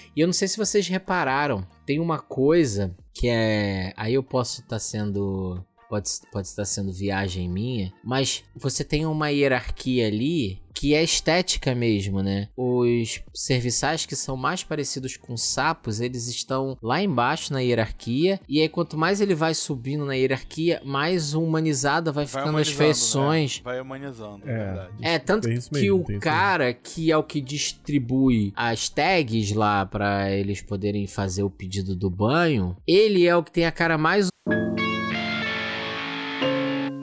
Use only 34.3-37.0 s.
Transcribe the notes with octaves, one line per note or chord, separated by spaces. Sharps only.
F2 A2 G#6
C#5
D2 F5
C#4 A4
C#3 C5 F7